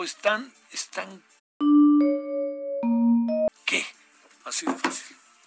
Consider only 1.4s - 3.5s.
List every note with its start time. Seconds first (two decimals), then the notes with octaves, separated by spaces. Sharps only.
1.61 D4
2.01 C#5
2.83 A#3
3.28 D#5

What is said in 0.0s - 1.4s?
¿Están, están